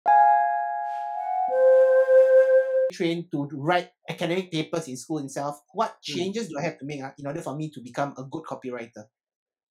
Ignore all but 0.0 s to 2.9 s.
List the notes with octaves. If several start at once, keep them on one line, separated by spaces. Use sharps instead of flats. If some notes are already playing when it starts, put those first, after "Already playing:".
F5 G#5
F#5
C5